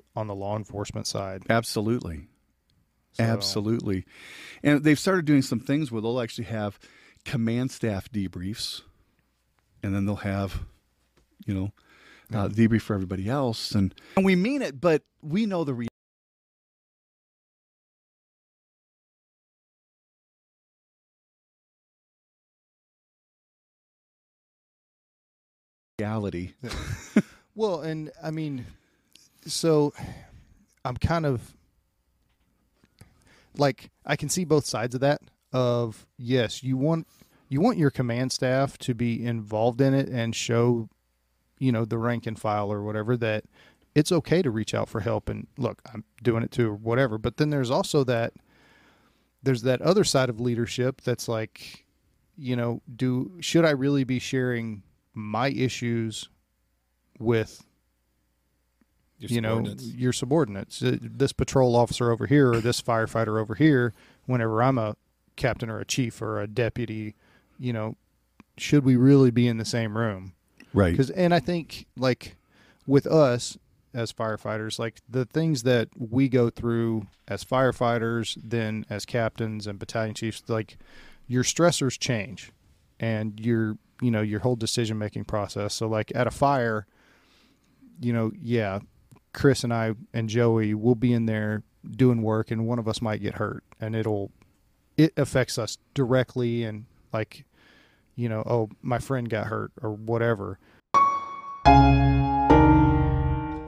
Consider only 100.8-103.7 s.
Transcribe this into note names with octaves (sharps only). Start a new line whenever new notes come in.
C#6
C2 C#3 F5 G#5
E1 C2 D#3 D4 A#4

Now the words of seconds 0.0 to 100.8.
on the law enforcement side. Absolutely. So- Absolutely. And they've started doing some things where they'll actually have command staff debriefs and then they'll have, you know, uh, debrief for everybody else. And, and we mean it, but we know the reality. Reality. Well, and I mean, so I'm kind of like I can see both sides of that. Of yes, you want you want your command staff to be involved in it and show, you know, the rank and file or whatever that it's okay to reach out for help and look, I'm doing it too or whatever. But then there's also that there's that other side of leadership that's like, you know, do should I really be sharing my issues with Your you know subordinates. your subordinates Uh, this patrol officer over here or this firefighter over here whenever i'm a captain or a chief or a deputy you know should we really be in the same room Right. because and i think like with us as firefighters like the things that we go through as firefighters then as captains and battalion chiefs like your stressors change and your you know your whole decision making process. So like at a fire you know yeah chris and i and joey will be in there doing work and one of us might get hurt and it'll it affects us directly and like you know oh my friend got hurt or whatever.